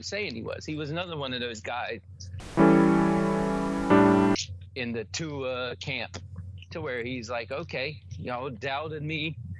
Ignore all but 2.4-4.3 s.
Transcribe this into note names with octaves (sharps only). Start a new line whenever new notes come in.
E3 G3 C#4 E4 A4
A2 G3 D4 G4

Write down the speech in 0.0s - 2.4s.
saying he was. He was another one of those guys